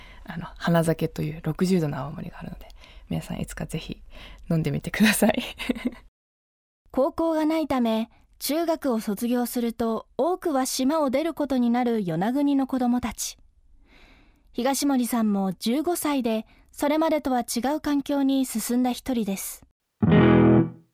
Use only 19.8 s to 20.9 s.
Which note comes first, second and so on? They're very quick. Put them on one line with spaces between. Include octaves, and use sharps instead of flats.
G#2 E2 G#3 B2 E3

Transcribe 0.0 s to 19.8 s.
あの、花酒という60度の泡盛があるので、皆さんいつかぜひ飲んでみてください。高校がないため中学を卒業すると多くは島を出ることになる与那国の子供たち。東森さんも15歳でそれまでとは違う環境に進んだ一人です。